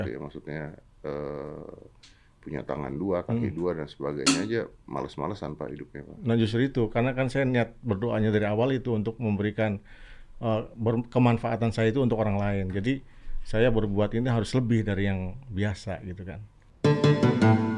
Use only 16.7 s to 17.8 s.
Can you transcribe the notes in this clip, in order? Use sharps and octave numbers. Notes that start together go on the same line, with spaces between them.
D3
D3
B2
A2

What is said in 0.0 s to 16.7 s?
gitu ya. Maksudnya eh, punya tangan dua, kaki dua dan sebagainya aja, males-malesan pak hidupnya pak. Nah justru itu, karena kan saya niat berdoanya dari awal itu untuk memberikan ber- kemanfaatan saya itu untuk orang lain. Jadi saya berbuat ini harus lebih dari yang biasa gitu kan.